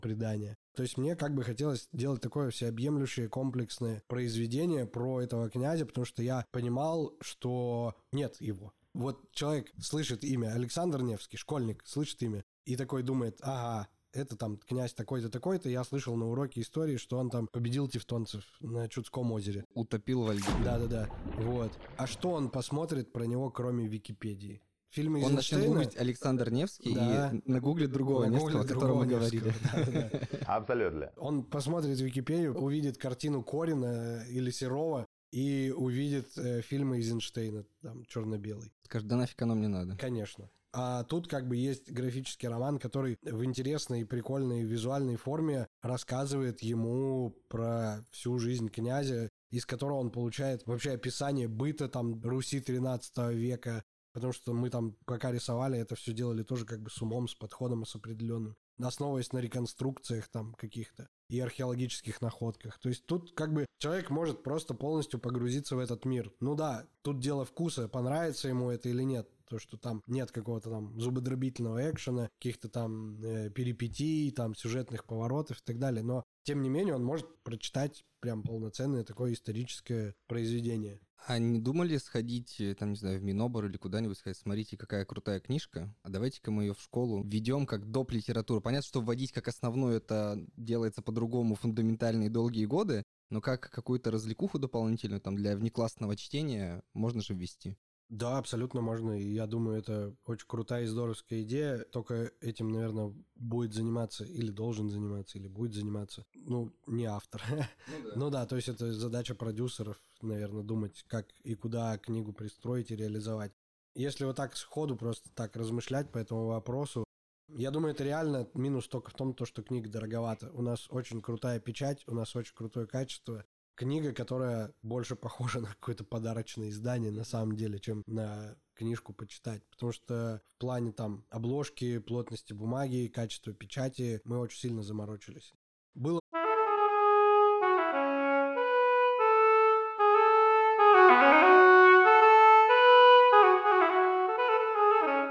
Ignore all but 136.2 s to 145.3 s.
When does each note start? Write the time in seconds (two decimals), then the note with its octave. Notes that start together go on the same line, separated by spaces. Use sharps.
136.34 E4
136.45 A4
136.56 A4
136.66 G#4
136.77 G#4
136.88 G#4
137.62 F#4
137.78 E4
137.93 C#4
138.57 B4
139.20 A4
139.99 G#4
140.15 A4
140.79 G#4
140.94 F#4
141.10 B3
141.22 C#4
141.32 D#4
141.43 F#4
142.05 A4
142.22 A4
142.70 B4
143.33 G#4
143.43 F#4
143.65 G#4
143.72 F#4
143.81 E4
143.90 F#4
144.28 A4
144.38 B4
144.49 A4
144.59 A4
144.75 G#4
144.91 A4
145.03 D#4
145.07 C#4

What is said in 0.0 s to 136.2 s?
предания. То есть мне как бы хотелось делать такое всеобъемлющее комплексное произведение про этого князя, потому что я понимал, что нет его. Вот человек слышит имя Александр Невский, школьник, слышит имя, и такой думает, ага, это там князь такой-то, такой-то, я слышал на уроке истории, что он там победил тевтонцев на Чудском озере. Утопил во льду. Да-да-да, вот. А что он посмотрит про него, кроме Википедии? Фильмы Он начнет гуглить Александр Невский Да. и нагуглит другого Нагуглит Невского, о котором мы говорили. Абсолютно. Он посмотрит Википедию, увидит картину Корина или Серова и увидит э, фильмы Эйзенштейна, там, черно-белый. Скажет, да нафиг оно мне надо. Конечно. А тут как бы есть графический роман, который в интересной, прикольной визуальной форме рассказывает ему про всю жизнь князя, из которого он получает вообще описание быта там Руси 13 века, потому что мы там, пока рисовали, это все делали тоже как бы с умом, с подходом, с определенным, основываясь на реконструкциях там каких-то и археологических находках. То есть тут как бы человек может просто полностью погрузиться в этот мир. Ну да, тут дело вкуса, понравится ему это или нет. То, что там нет какого-то там зубодробительного экшена, каких-то там э, перипетий, там сюжетных поворотов и так далее. Но, тем не менее, он может прочитать прям полноценное такое историческое произведение. А не думали сходить, э, там, не знаю, в Минобор или куда-нибудь, сказать, смотрите, какая крутая книжка, а давайте-ка мы ее в школу введем как доп. литературу. Понятно, что вводить как основную это делается по-другому фундаментальные долгие годы, но как какую-то развлекуху дополнительную там для внеклассного чтения можно же ввести. Да, абсолютно можно. И я думаю, это очень крутая и здоровская идея. Только этим, наверное, будет заниматься или должен заниматься, или будет заниматься, ну, не автор. Ну да, то есть это задача продюсеров, наверное, думать, как и куда книгу пристроить и реализовать. Если вот так сходу просто так размышлять по этому вопросу, я думаю, это реально минус только в том, то, что книга дороговата. У нас очень крутая печать, у нас очень крутое качество. Книга, которая больше похожа на какое-то подарочное издание на самом деле, чем на книжку почитать. Потому что в плане там обложки, плотности бумаги, качества печати мы очень сильно заморочились. Было